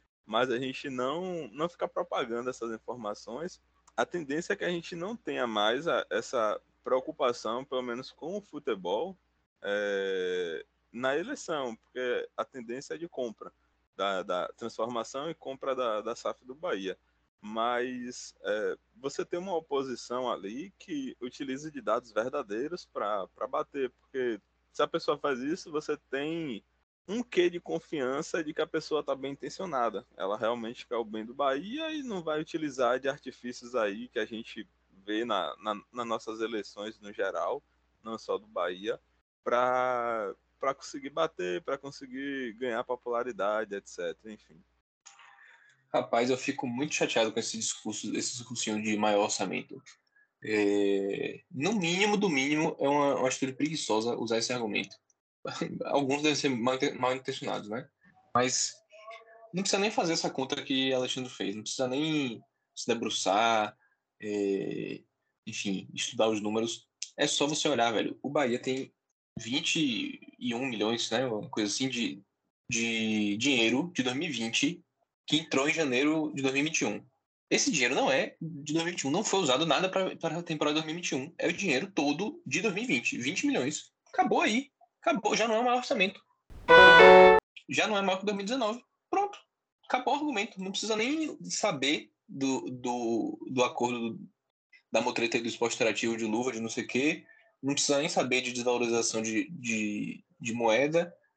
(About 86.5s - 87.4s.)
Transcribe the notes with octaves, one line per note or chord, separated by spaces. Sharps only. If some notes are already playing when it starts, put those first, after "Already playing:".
E3 B4
F#3
E3
F#3 A4